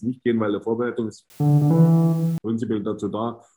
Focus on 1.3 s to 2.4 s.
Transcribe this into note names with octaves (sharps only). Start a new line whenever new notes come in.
D3
D3
E3